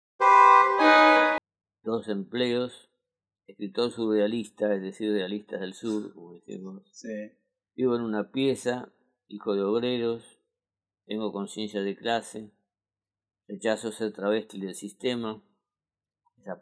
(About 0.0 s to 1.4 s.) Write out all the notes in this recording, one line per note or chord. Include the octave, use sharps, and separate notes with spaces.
G4 B4 C5
D#4 B4 C#5 G#5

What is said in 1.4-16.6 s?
dos empleos, escritor surrealista, es decir, realista del sur, como decimos, Sí. Vivo en una pieza, hijo de obreros, tengo conciencia de clase, rechazo ser travesti del sistema, esa